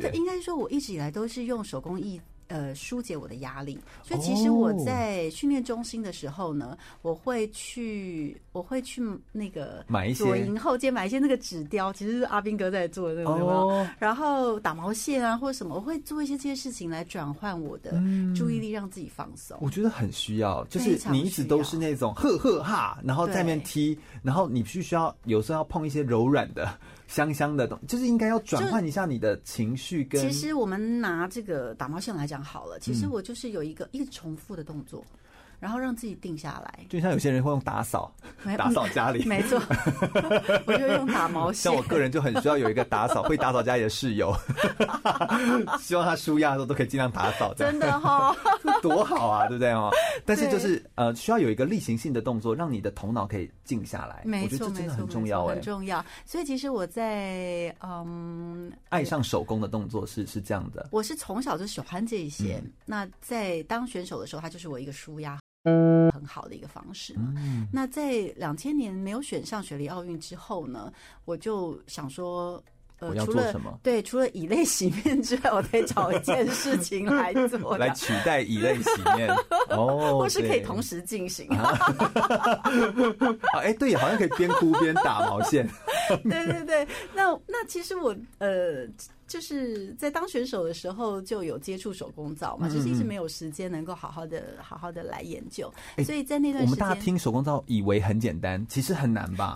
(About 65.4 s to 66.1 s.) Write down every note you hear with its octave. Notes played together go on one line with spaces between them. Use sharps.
E3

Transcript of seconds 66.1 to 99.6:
很好的一个方式。嗯，那在两千年没有选上雪梨奥运之后呢，我就想说，呃，除了什么？对，除了以泪洗面之外，我得找一件事情来做，来取代以泪洗面哦，或是可以同时进行。啊，哎，对，好像可以边哭边打毛线。对对对，那那其实我呃。就是在当选手的时候就有接触手工皂嘛，嗯、就是一直没有时间能够好好的、好好的来研究，欸、所以在那段时间，我们大家听手工皂以为很简单，其实很难吧？